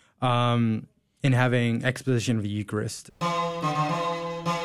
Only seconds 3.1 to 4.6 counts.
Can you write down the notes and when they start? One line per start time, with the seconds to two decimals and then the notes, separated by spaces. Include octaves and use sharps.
3.21 E3
3.62 D3
3.75 D3
3.89 E3
4.46 E3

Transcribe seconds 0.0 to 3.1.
um, and having exposition of the Eucharist.